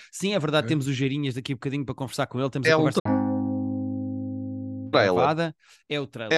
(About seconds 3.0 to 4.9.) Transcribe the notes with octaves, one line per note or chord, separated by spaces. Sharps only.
G#2 C4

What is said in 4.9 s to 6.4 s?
trailer. gravada. É o trailer.